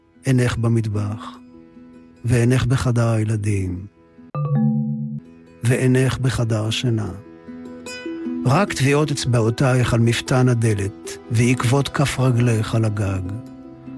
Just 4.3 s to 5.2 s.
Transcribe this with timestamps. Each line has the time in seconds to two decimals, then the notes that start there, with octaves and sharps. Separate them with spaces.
4.35 D3
4.45 C#3
4.55 A3